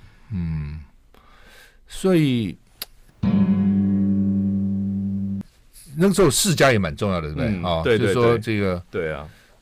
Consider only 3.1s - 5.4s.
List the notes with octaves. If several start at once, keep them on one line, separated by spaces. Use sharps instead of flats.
G2 F#3 G#3